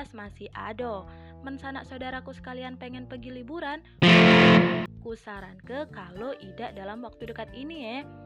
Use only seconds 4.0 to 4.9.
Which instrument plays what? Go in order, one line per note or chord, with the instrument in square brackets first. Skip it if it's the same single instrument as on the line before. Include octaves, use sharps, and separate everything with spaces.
[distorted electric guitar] F3 A3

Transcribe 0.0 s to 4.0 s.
masih ada. Mensanak saudaraku sekalian pengen pergi liburan,